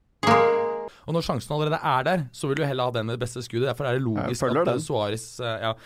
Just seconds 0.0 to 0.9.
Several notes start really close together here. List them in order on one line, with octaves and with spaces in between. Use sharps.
G#4 A#3 G#3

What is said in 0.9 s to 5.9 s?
Og når sjansen allerede er der, så vil du heller ha den med det beste skuddet. Derfor er det logisk at eh, den. Suárez uh, ja.